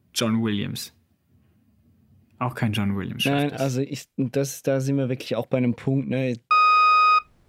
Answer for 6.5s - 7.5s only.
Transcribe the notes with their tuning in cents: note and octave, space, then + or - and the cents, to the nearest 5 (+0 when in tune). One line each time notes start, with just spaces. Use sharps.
D#6 +5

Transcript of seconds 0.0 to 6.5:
John Williams. Auch kein John Williams. Nein, also ich, das, da sind wir wirklich auch bei einem Punkt, ne?